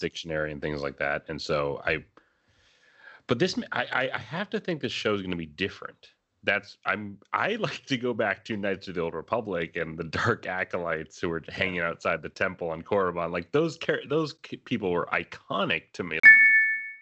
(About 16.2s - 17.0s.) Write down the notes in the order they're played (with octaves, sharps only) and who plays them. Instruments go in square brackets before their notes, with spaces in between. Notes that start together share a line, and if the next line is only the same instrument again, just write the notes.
[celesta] A6 C#7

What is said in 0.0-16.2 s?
dictionary and things like that and so i but this i i, I have to think this show is going to be different that's i'm i like to go back to knights of the old republic and the dark acolytes who were hanging outside the temple on korriban. Like those char- those people were iconic to me.